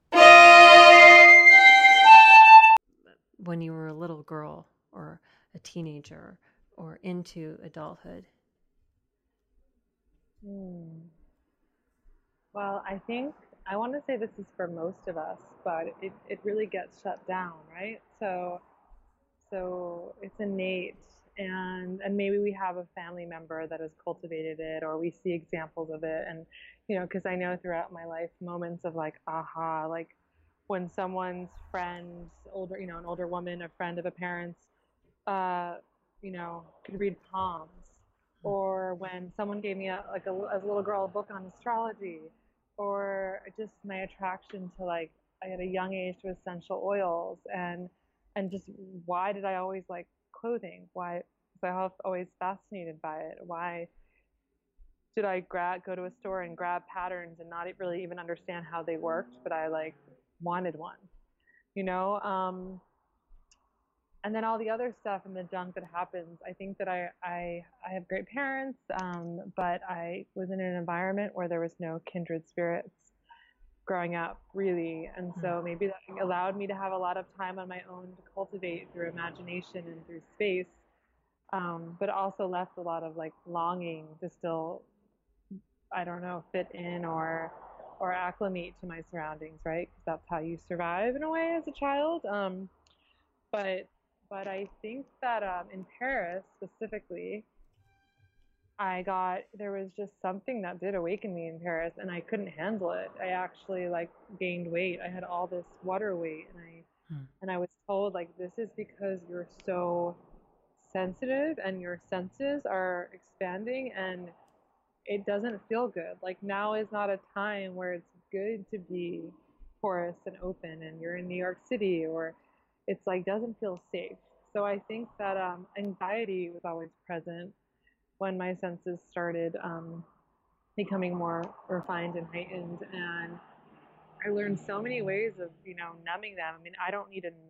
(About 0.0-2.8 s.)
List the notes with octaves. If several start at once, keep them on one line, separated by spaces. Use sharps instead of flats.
F4 D#5
C7
G5
A5